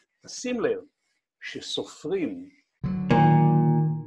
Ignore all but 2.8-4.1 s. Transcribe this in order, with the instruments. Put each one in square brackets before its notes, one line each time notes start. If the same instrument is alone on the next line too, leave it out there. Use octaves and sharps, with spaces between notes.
[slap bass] D3 F#3
[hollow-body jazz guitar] A#2 [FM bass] D#3